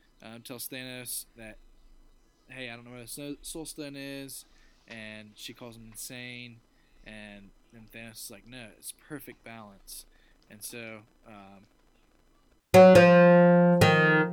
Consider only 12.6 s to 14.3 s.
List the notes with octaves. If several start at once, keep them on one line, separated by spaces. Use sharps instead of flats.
F#3
F3
D#3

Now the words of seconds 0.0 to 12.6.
um, tells Thanos that, hey, I don't know where the Soul- Stone is, and she calls him insane, and and Thanos is like, no, it's perfect balance, and so um,